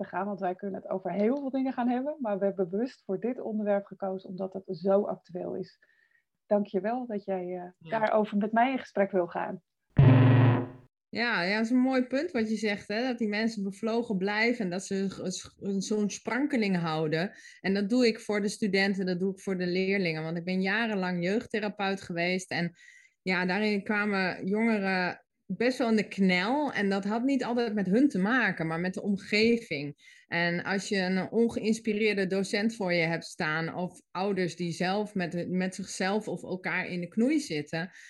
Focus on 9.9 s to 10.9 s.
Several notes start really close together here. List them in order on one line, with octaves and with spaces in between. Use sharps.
C#3 A#2 C4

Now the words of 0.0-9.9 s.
te gaan. Want wij kunnen het over heel veel dingen gaan hebben. Maar we hebben bewust voor dit onderwerp gekozen omdat het zo actueel is. Dank je wel dat jij uh, daarover met mij in gesprek wil gaan.